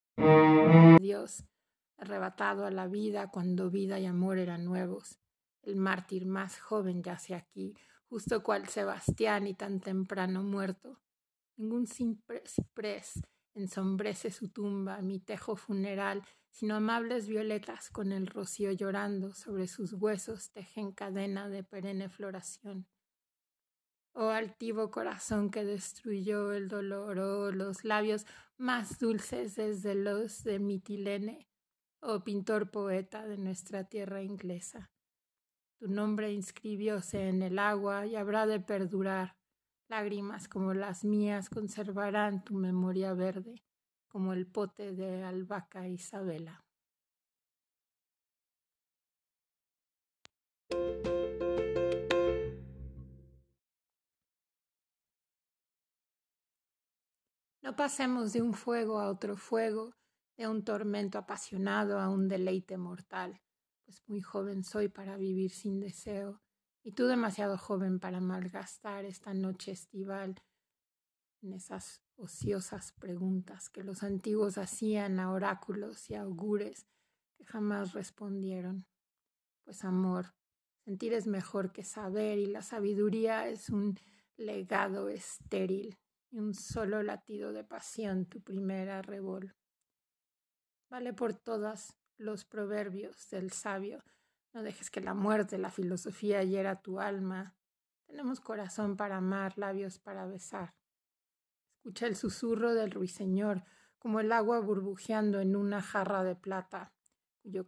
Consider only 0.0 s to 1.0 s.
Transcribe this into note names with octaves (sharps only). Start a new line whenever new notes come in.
D#3
E3